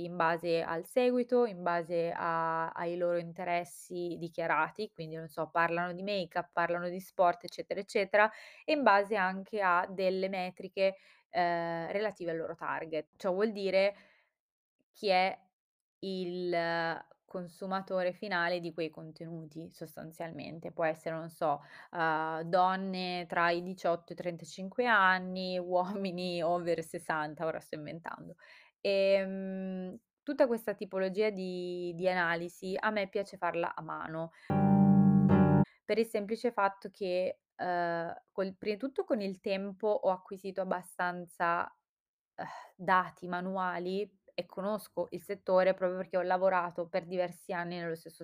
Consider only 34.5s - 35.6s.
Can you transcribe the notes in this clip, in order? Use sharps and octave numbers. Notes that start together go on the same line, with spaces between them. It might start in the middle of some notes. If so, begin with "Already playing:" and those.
Already playing: F#2 D3 G3 G4
F#2 D3 G3